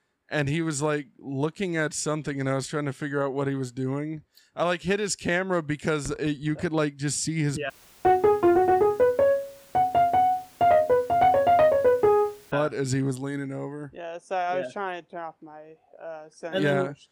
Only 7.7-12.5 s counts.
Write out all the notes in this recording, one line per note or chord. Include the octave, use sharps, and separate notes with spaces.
F#4
G#4
F4
F#4
F#4
G#4
B4
C#5
F#5
F5
F#5
F5
D#5
B4
F5
F#5
C#5
F5
D#5
C#5
B4
G#4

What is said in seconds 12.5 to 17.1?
butt as he was leaning over. Yeah, so I was Yeah. trying to turn off my uh, Yeah.